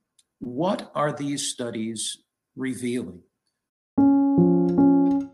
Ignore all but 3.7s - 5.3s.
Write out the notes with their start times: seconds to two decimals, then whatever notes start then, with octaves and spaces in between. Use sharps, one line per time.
3.98 C#4
4.37 F3
4.78 C#4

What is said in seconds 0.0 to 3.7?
What are these studies revealing?